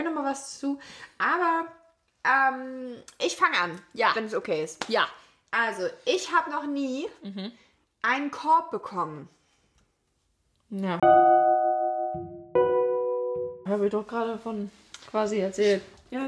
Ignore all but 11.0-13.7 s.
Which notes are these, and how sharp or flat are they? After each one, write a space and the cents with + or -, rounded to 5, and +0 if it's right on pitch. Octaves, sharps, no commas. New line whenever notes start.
F4 -15 D#5 +0 F#5 +10
F#4 +5 B4 +0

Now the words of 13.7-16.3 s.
habe ich doch gerade von quasi erzählt. Ja,